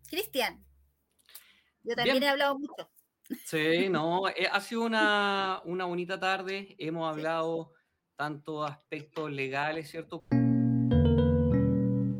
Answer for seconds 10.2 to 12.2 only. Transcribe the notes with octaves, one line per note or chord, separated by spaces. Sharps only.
B2 A#3 C#4
E2 D3 A#3 B4
A#4
B4
B2 G3 C#4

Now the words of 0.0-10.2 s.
Cristian, yo también he hablado mucho. Sí, no, eh, ha sido una, una bonita tarde. Hemos hablado tanto aspectos legales, ¿cierto?